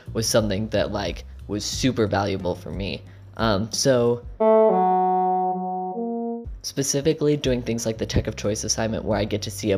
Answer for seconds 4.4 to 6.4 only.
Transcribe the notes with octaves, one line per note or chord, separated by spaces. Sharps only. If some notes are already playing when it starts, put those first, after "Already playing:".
Already playing: A3
F#3
F#3
A#3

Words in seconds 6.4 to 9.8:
specifically doing things like the Tech of Choice assignment where I get to see a